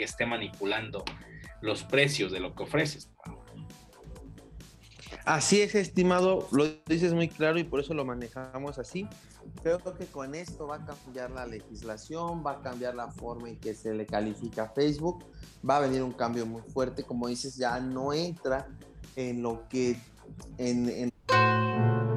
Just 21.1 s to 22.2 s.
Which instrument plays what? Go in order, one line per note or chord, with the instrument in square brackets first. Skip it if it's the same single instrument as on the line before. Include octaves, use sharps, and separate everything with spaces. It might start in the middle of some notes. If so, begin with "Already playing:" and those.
[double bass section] A2 [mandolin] F#4 C5
[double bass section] A#2 C#3 A3